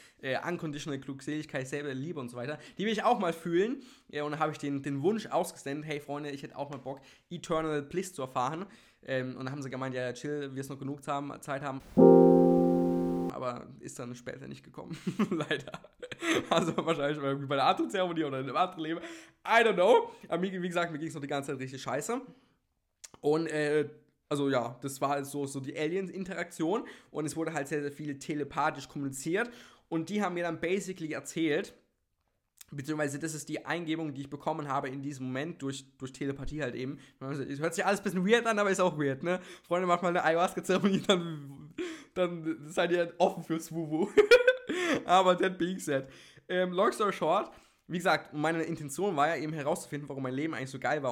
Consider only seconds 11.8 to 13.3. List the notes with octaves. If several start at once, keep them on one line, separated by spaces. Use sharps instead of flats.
F3 C4 G4 A#4